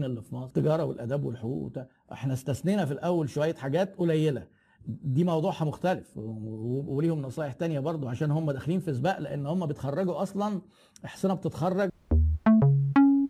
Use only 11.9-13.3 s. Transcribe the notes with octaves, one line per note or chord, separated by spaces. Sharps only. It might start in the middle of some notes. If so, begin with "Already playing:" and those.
D#2
A3
C#3
C#4